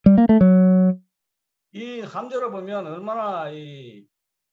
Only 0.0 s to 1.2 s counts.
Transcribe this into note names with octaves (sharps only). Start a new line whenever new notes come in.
G3
A#3
A3
F#3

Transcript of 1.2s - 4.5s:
이 함정을 보면 얼마나 이,